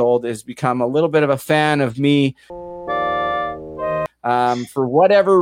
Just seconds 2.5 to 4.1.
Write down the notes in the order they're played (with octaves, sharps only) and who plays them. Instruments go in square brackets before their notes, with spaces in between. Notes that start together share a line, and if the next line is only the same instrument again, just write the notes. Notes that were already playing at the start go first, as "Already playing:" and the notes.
Already playing: [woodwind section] F3
D#2 D5 F5
D#2
D#3 C5 D#5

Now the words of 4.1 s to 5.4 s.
um, for whatever